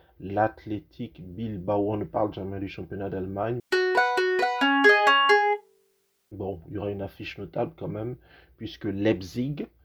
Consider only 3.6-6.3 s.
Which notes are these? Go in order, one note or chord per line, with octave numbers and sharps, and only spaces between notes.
F#4
B4 F#5
F#4
B4 F#5
C#4
G#4 D#5
C#4
G#4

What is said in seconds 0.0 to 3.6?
l'Athletic Bilbao. On ne parle jamais du championnat d'Allemagne.